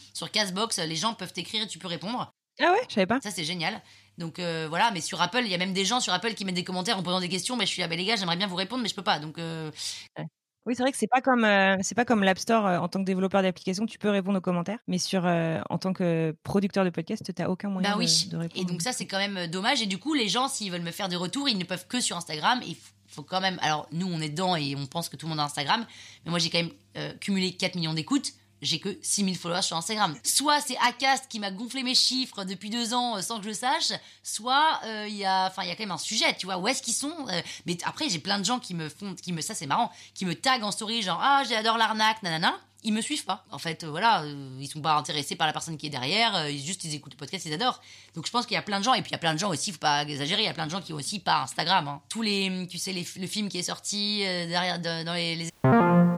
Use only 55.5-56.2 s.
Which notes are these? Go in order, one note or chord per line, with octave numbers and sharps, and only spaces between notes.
C3
A#3
F3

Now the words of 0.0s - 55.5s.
Sur Castbox, les gens peuvent t'écrire et tu peux répondre. Ah ouais, je savais pas. Ça c'est génial. Donc euh, voilà, mais sur Apple, il y a même des gens sur Apple qui mettent des commentaires en posant des questions. Mais je suis là, bah, les gars, j'aimerais bien vous répondre, mais je peux pas. Donc euh, Oui, c'est vrai que c'est pas comme euh, c'est pas comme l'App Store euh, en tant que développeur d'application, tu peux répondre aux commentaires, mais sur euh, en tant que producteur de podcast, t'as aucun moyen bah de, oui. de répondre. Et donc ça c'est quand même dommage. Et du coup, les gens s'ils veulent me faire des retours, ils ne peuvent que sur Instagram. Et il faut- quand même. Alors nous, on est dedans et on pense que tout le monde a Instagram, mais moi j'ai quand même cumulé 4 millions d'écoutes. J'ai que 6000 followers sur Instagram. Soit c'est Acast qui m'a gonflé mes chiffres depuis deux ans euh, sans que je le sache, soit euh, il y a, enfin il y a quand même un sujet, tu vois, où est-ce qu'ils sont euh, Mais après j'ai plein de gens qui me font, qui me, ça c'est marrant, qui me taguent en story genre ah j'adore l'arnaque, nanana. Ils me suivent pas. En fait, voilà, ils sont pas intéressés par la personne qui est derrière. ils juste ils écoutent le podcast, ils adorent. Donc je pense qu'il y a plein de gens et puis il y a plein de gens aussi, faut pas exagérer, il y a plein de gens qui ont aussi pas Instagram. hein. Tous les, tu sais, les, le film qui est sorti derrière de- dans les, les